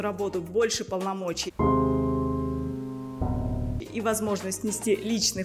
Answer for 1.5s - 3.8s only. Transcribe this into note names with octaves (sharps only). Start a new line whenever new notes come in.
D#2 C3 G#3 C6
D1 F#2 B2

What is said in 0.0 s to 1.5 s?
работу, больше полномочий